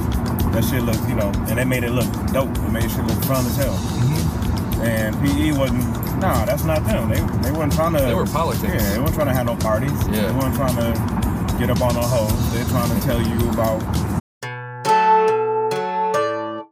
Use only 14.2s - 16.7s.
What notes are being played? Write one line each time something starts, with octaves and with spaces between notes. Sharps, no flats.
B2
F#3 A3 A4
B2
F#3 A3
A2 D5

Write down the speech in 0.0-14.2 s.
That shit looked, you know, and they made it look dope. It made shit look fun as hell. Mm-hmm. And PE wasn't. Nah, that's not them. They they weren't trying to. They were politics. Yeah, they weren't trying to have no parties. Yeah. They weren't trying to get up on no hoes. They're trying to tell you about